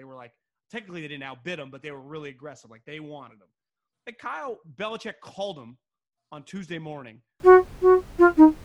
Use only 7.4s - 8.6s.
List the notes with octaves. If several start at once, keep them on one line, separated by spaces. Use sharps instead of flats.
F#4
F#4
F4
D#4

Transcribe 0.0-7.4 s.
They were like, technically they didn't outbid him, but they were really aggressive. Like they wanted him. And Kyle Belichick called him on Tuesday morning